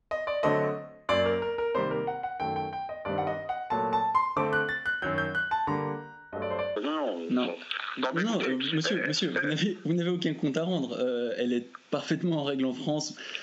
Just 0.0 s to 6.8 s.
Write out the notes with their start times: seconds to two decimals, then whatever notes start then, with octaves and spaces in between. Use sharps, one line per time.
0.11 D#5
0.27 D5
0.43 D3 F#3 A3 C4 D#5
1.09 F#2 F#3 A#3 D5
1.26 A#4
1.42 A#4
1.58 A#4
1.75 C3 D#3 G3 A#3 C5
1.91 A#4
2.07 F#5
2.23 F#5
2.40 F#2 D#3 A3 G5
2.56 G5
2.73 G5
2.89 D#5
3.05 G2 D#3 G3 C4 D5
3.18 F#5
3.27 D#5
3.49 F#5
3.70 A#2 F#3 A3 A5
3.93 A5
4.15 C6
4.36 D3 A3 C4 D6
4.53 F#6
4.69 A6
4.86 F#6
5.02 F#2 D#3 F#3 G6
5.18 G6
5.35 F#6
5.51 A5
5.67 D3 G3 A#3 A#5
6.33 G2 F#3 A3 D#5
6.42 D5
6.50 C5
6.59 D5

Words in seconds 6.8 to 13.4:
Non, non. non, mais non euh, monsieur, euh, monsieur, vous n'avez aucun compte à rendre. Euh, elle est parfaitement en règle en France.